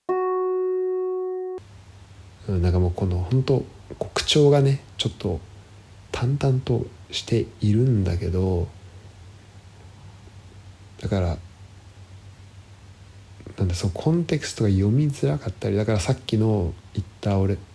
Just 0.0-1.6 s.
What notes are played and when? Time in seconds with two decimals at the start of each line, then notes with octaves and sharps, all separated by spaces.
0.09 F#4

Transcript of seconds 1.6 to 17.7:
うん、なんかもうこの本当口調がねちょっと淡々としているんだけどだからなんだそのコンテクストが読みづらかったりだからさっきの言った俺